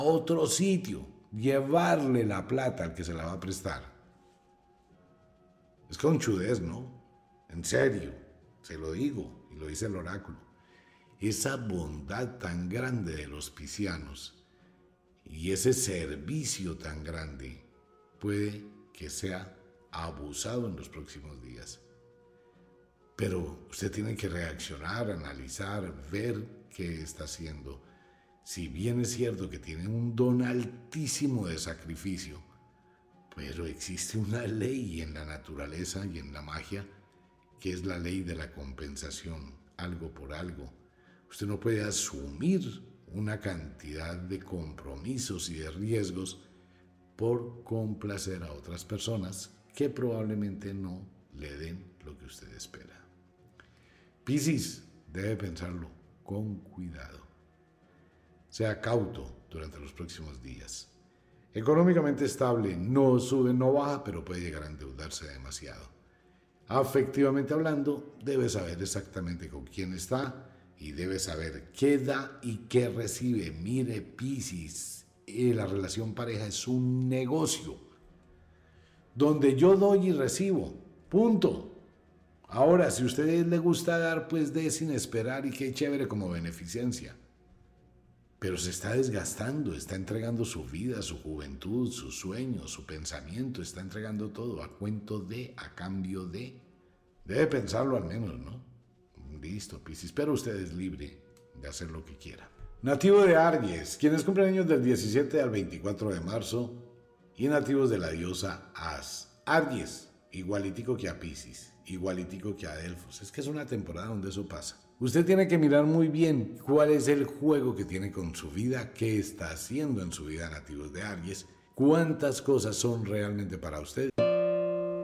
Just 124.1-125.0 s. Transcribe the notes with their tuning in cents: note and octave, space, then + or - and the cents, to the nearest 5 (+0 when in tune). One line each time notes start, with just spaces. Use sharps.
F3 +0 D5 +0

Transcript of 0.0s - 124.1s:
otro sitio, llevarle la plata al que se la va a prestar es conchudez, ¿no? En serio, se lo digo y lo dice el oráculo. Esa bondad tan grande de los piscianos y ese servicio tan grande puede que sea abusado en los próximos días. Pero usted tiene que reaccionar, analizar, ver qué está haciendo. Si bien es cierto que tiene un don altísimo de sacrificio, pero existe una ley en la naturaleza y en la magia que es la ley de la compensación, algo por algo. Usted no puede asumir una cantidad de compromisos y de riesgos por complacer a otras personas que probablemente no le den lo que usted espera. Piscis debe pensarlo con cuidado. Sea cauto durante los próximos días. Económicamente estable, no sube, no baja, pero puede llegar a endeudarse demasiado. Afectivamente hablando, debe saber exactamente con quién está y debe saber qué da y qué recibe. Mire, Piscis, eh, la relación pareja es un negocio donde yo doy y recibo. Punto. Ahora, si a usted le gusta dar, pues dé sin esperar y qué chévere como beneficencia pero se está desgastando, está entregando su vida, su juventud, sus sueños, su pensamiento, está entregando todo a cuento de, a cambio de. Debe pensarlo al menos, ¿no? Listo, Piscis, pero usted es libre de hacer lo que quiera. Nativo de Aries, quienes cumplen años del 17 al 24 de marzo, y nativos de la diosa As. Aries, igualitico que a Piscis, igualitico que a Delfos. Es que es una temporada donde eso pasa. Usted tiene que mirar muy bien cuál es el juego que tiene con su vida, qué está haciendo en su vida nativos de Aries, cuántas cosas son realmente para usted